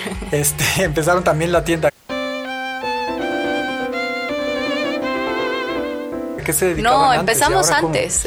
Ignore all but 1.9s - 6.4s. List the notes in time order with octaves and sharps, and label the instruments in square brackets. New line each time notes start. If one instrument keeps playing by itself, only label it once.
[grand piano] C4 [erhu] D5
[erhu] G5
[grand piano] B3 [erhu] A5
[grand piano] C4 E4
[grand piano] D4 F4 [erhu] G5
[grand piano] D4 F4
B3 D4
C4
C4
B3
[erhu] F5
[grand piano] D4 [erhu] D5
[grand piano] C4
B3
C4
B3 D4
C4 E4
[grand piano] C4 E4 [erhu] C5
[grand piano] E4 G4
F4 A4
G4 B4
E4
B3 D4
C4 E4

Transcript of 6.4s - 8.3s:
¿A qué se dedicaban No, empezamos antes.